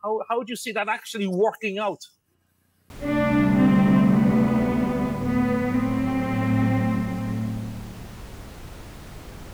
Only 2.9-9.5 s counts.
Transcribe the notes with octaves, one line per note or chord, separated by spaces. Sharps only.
D2 C3 G3 D4
C4
B3
A2 F#3 B3
C4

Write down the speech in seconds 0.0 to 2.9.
How, how do you see that actually working out?